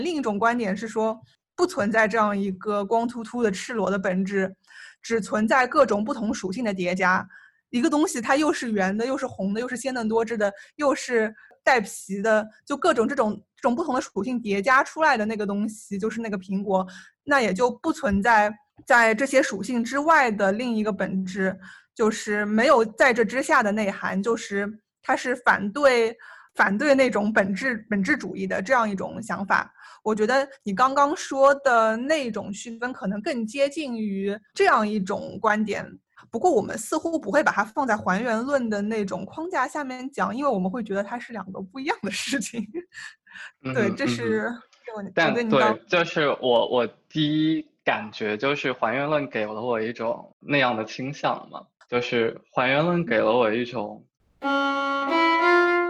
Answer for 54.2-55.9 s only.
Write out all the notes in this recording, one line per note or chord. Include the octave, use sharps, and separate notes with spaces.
C#4
E4
F4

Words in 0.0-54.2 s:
另一种观点是说，不存在这样一个光秃秃的赤裸的本质，只存在各种不同属性的叠加。一个东西，它又是圆的，又是红的，又是鲜嫩多汁的，又是带皮的，就各种这种这种不同的属性叠加出来的那个东西，就是那个苹果，那也就不存在在这些属性之外的另一个本质，就是没有在这之下的内涵，就是它是反对反对那种本质本质主义的这样一种想法。我觉得你刚刚说的那种区分，可能更接近于这样一种观点。不过我们似乎不会把它放在还原论的那种框架下面讲，因为我们会觉得它是两个不一样的事情。对，这是但对，就是我我第一感觉就是还原论给了我一种那样的倾向嘛，就是还原论给了我一种